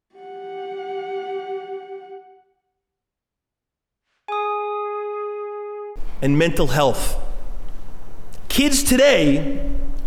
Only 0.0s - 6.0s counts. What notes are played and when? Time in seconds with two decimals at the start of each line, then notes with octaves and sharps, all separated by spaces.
0.16 G4 F#5
4.28 G#4 G#5 D#6